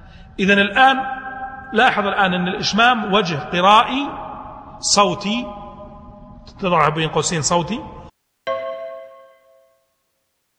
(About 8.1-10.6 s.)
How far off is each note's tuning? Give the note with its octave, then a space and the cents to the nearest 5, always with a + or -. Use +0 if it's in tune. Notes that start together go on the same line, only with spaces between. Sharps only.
C5 +45 E5 +0 C#6 -30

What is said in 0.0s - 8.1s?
إذا الآن لاحظ الآن أن الإشمام وجه قرائي صوتي تضعها بين قوسين صوتي